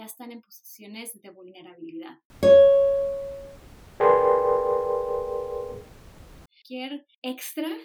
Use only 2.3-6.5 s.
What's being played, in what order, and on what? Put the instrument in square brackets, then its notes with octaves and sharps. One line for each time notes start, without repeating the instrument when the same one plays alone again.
[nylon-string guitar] C#5
[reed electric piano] G#4 A#4 B4 D5 G5 C6